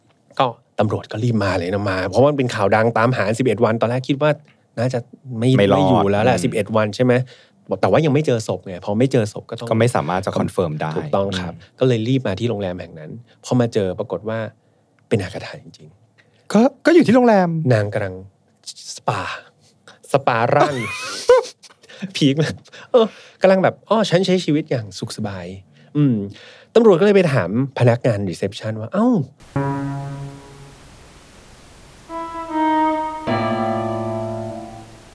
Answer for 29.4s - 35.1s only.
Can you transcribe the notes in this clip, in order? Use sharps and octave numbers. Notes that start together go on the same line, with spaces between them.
C#3
E4
D#4
A2 A#3 E4 F4 D5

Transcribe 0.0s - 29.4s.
ก็ ตำรวจก็รีบมาเลยนะมา เพราะว่ามันเป็นข่าวดังตามหา11วัน ตอนแรกคิดว่า น่าจะ ไม่ไม่รอดอยู่แล้วแหละอืม11วันใช่ไหม แต่ว่ายังไม่เจอศพไงพอไม่เจอศพก็ต้องก็ไม่สามารถจะ confirm ได้ถูกต้องครับ ก็เลยรีบมาที่โรงแรมแห่งนั้น พอมาเจอปรากฏว่าเป็นอากาธาจริงก็ก็อยู่ที่โรงแรมๆนางกำลังสปาสปาร่าง peak เลย เออกำลังแบบอ๋อฉันใช้ชีวิตอย่างสุขสบายอืม ตำรวจก็เลยไปถามพนักงาน reception ว่าเอ้า